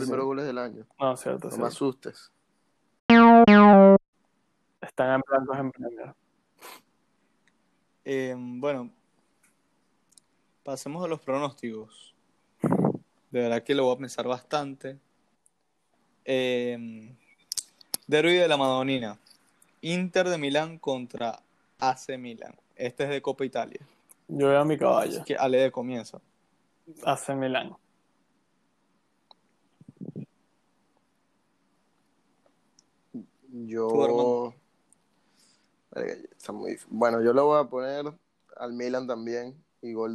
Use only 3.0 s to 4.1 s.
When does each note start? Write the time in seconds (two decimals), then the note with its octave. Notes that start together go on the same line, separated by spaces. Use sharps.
3.10 A#3
3.47 G#3
3.73 G3